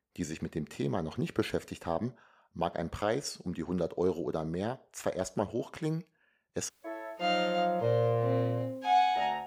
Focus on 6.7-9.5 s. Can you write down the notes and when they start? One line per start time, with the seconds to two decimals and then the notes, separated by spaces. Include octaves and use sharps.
6.84 E4 A4 C#5
7.19 F3 F#3 D#4 F5
7.81 A#2 C5
8.19 C4
8.83 F#5 G#5
9.15 D2 A#5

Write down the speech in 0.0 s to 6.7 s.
die sich mit dem Thema noch nicht beschäftigt haben, mag ein Preis um die 100 Euro oder mehr zwar erstmal hochklingen, es